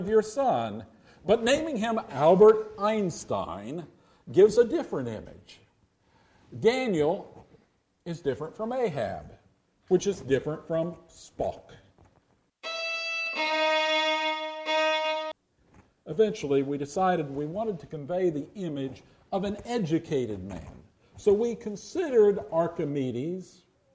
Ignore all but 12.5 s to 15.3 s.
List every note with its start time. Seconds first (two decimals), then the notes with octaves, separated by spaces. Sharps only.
12.63 E5
13.35 D#4
14.65 D#4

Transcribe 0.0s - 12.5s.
of your son. But naming him Albert Einstein gives a different image. Daniel is different from Ahab, which is different from Spock.